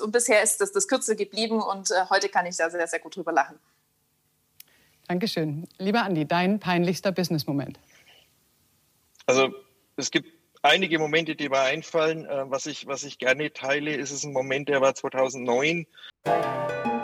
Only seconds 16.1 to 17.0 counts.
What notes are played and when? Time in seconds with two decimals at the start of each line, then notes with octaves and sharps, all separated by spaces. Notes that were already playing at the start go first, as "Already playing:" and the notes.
16.26 E3 G3 A3 B4 D5 F5 G#5
16.43 C3
16.69 B4
16.85 A#3 G#5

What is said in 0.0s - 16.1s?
Und bisher ist das das Kürzel geblieben und äh, heute kann ich da sehr, sehr gut drüber lachen. Dankeschön. Lieber Andi, dein peinlichster Business-Moment. Also es gibt einige Momente, die mir einfallen. Äh, was, ich, was ich gerne teile, ist es ein Moment, der war 2009.